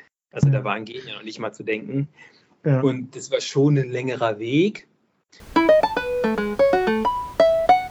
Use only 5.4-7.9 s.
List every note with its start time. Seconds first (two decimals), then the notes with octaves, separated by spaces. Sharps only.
5.56 E4
5.69 D#5
5.83 A5
5.97 B4
6.24 A3
6.38 G#3
6.59 C#5
6.73 F#4
6.87 A3
7.05 B5
7.40 E5
7.69 F#5